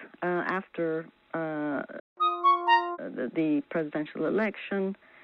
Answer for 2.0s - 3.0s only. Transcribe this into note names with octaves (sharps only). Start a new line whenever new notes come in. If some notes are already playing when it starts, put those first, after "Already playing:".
F4 D#6
C#6
A#5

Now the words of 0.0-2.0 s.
uh, after uh,